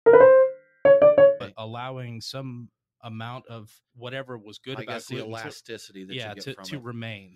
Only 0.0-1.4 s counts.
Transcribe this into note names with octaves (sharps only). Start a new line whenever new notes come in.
A#4
B4
C5
C#5
D5
C#5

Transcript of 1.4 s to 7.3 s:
but allowing some amount of whatever was good I about guess the gluten to- elasticity that yeah, you get to, from to it. remain.